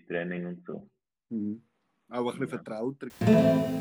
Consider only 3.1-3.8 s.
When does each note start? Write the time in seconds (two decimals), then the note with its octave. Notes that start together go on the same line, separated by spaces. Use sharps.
3.21 A#2
3.27 A3
3.32 E3
3.38 C4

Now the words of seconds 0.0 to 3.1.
das Training und so. Mhm. Auch ein bisschen Ja. vertrauter,